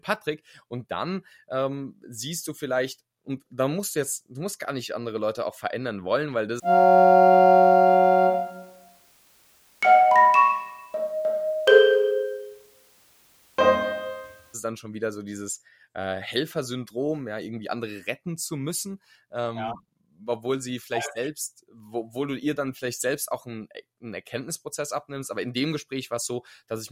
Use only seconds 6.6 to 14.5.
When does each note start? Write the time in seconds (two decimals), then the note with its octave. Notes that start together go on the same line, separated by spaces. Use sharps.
6.65 F#3 F5
9.83 D#5 F#5 F6 C#7
10.11 B5 A#6
10.34 C#6 E7
10.94 D#5
11.25 D#5
11.67 G#4 A4 C5 G6 G7
13.58 C5 D#5